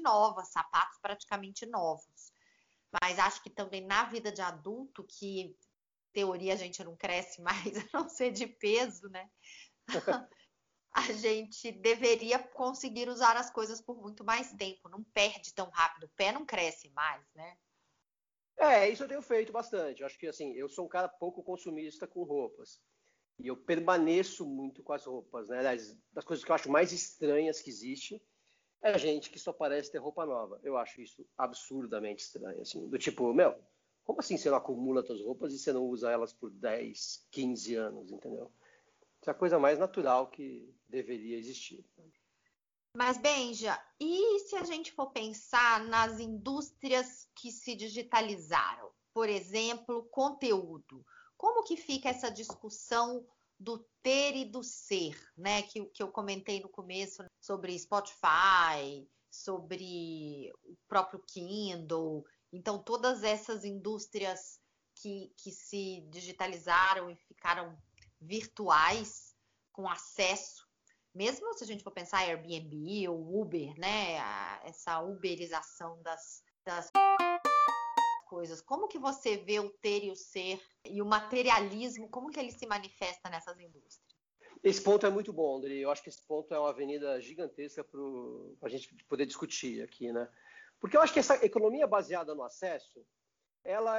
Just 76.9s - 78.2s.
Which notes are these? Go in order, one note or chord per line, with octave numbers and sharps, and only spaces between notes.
G4
F4
D5
A#5
A#5